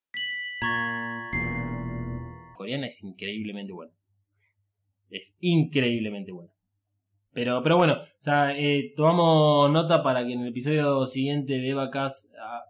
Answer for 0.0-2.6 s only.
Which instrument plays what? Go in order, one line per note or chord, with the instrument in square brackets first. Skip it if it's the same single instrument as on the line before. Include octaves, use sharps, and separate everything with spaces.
[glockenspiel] B6 F#7
[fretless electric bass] A#2 [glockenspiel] A#5 C#6 A6 [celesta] G#6
[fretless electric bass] E1 E2 A#2 [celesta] C7